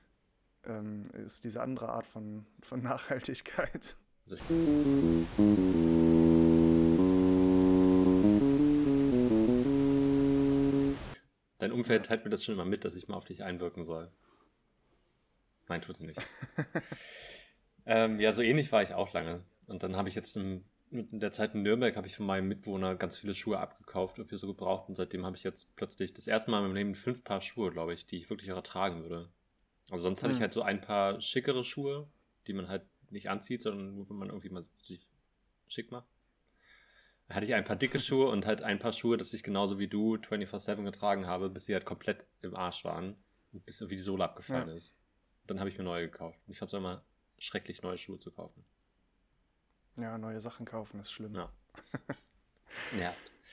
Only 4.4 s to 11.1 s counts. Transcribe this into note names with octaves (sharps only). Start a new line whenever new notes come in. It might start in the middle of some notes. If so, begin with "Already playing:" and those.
E3
D3
C#3
E2
G#2
F#2
E2
F#2
F#2
G#2
C#3
D3
C#3
B2
A2
B2
C#3
C#3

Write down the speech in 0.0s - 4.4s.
Ähm, ist diese andere Art von, von Nachhaltigkeit.